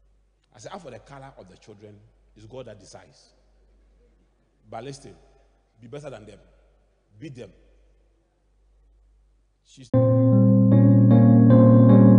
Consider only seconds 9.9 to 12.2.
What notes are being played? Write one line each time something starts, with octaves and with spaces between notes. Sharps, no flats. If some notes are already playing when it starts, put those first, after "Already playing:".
A#2 C4 C5
G3
A#2 C#4 C#5
A#3 C#4 C#5
A#2 C4 C5
G3 C#4 C#5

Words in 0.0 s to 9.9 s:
I said, for the color of the children, it's God that decides. But listen, be better than them, beat them. She's